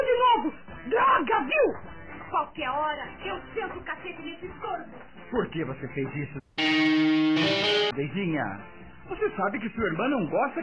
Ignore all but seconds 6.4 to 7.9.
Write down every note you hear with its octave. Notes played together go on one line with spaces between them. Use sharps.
D#3
E3
G3
G#3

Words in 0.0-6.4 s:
de novo. Droga, viu? Qualquer hora eu sento o cacete nesse corpo. Por que você fez isso,